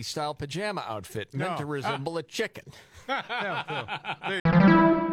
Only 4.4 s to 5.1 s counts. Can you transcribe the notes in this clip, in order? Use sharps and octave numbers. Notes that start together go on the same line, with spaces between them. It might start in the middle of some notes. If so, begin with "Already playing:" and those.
E3
F3
G3
E4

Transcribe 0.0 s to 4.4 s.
style pajama outfit meant No. to resemble a chicken. There